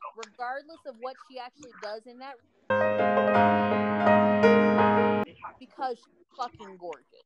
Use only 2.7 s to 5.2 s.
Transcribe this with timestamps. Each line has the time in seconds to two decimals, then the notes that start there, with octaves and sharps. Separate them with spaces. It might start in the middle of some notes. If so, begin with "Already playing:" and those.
Already playing: G#2 C5
2.81 D#5
2.98 G#3 F5
3.17 C5
3.27 D#5
3.34 G#2 F5
3.71 G#3
4.00 F5
4.06 G#2 D#5
4.43 G#3 A#4
4.78 G#2 G#4
4.97 A#4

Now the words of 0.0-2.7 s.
regardless of what she actually does in that,